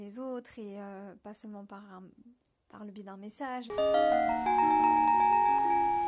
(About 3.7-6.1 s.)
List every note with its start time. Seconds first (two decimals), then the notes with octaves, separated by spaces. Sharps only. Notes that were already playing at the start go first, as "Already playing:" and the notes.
Already playing: G#4
3.78 C#4 D#5
3.94 D#4 F5
4.12 A#3 F#5
4.28 A#3 A#5
4.46 F#4 G#5
4.58 D#4 A#5
4.71 G#5
4.80 A#3 A#5
4.96 A#3 G#5
5.08 A#5
5.13 F#4
5.20 G#5
5.30 G#4 A#5
5.45 C#4 G#5
5.58 A#5
5.65 F4
5.70 G#5
5.82 F4